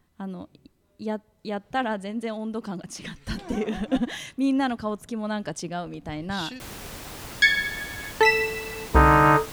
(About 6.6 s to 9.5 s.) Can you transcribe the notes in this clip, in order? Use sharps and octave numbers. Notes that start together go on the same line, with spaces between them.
G#6 A6 C#7
A4 B6 E7
C2 D3 D#4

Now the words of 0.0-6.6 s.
あのややったら全然温度感が違ったっていう。みんなの顔つきもなんか違うみたいな。